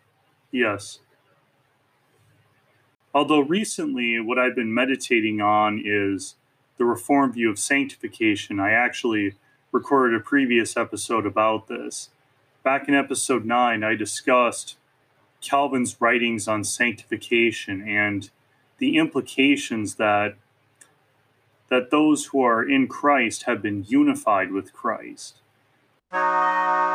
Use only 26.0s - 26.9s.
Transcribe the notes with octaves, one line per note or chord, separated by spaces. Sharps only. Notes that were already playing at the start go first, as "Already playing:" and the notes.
F#3 D#4 F#4 C#5
D#5